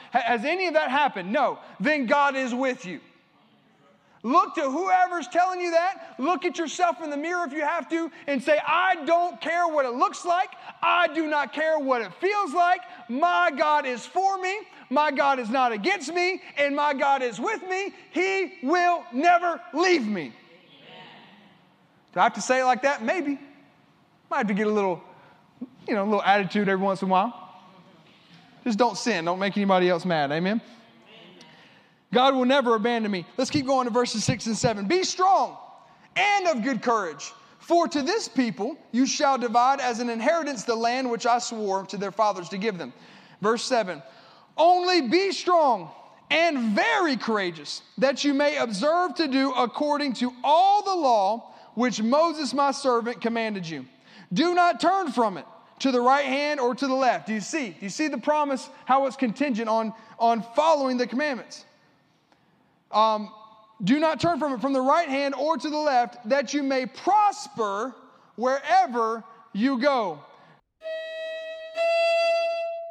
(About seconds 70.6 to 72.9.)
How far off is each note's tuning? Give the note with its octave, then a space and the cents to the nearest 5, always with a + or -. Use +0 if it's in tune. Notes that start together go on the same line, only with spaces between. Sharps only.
E5 -45
E5 +30